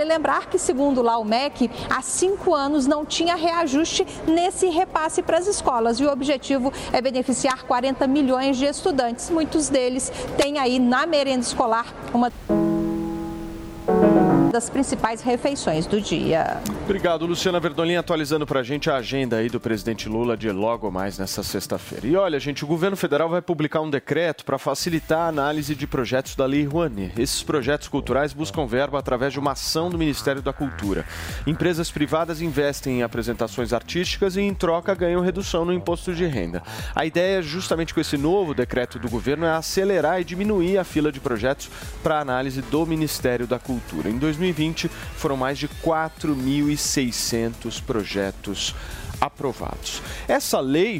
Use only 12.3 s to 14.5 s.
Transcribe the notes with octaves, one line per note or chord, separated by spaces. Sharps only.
E3 G#3
F#3 A3
E3 G#3
D#3 F#3
C#3 E3